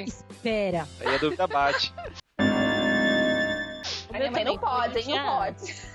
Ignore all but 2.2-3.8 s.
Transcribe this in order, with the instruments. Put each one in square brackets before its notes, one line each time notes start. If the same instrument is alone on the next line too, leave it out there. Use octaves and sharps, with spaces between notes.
[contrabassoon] D1 [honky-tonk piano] G#1 [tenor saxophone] D#4 [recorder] A6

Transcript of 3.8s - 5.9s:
Mas não pode, hein? Não pode.